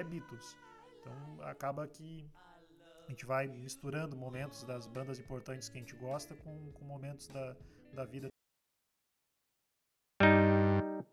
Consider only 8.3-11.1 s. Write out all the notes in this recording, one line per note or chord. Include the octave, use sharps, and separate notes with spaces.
G2 G3 D#4